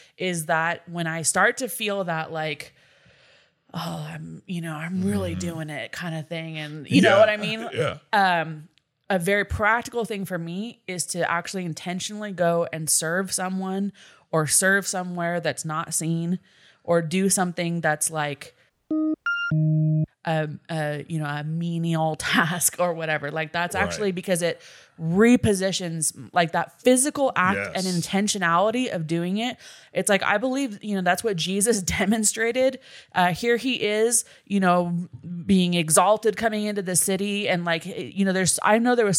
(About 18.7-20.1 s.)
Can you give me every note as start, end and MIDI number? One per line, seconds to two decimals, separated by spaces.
18.91 19.14 63
19.26 19.50 89
19.51 20.04 51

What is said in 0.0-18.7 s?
is that when I start to feel that like, oh, I'm, you know, I'm really mm-hmm. doing it kind of thing, and you know what I mean? Yeah. Um, a very practical thing for me is to actually intentionally go and serve someone or serve somewhere that's not seen or do something that's like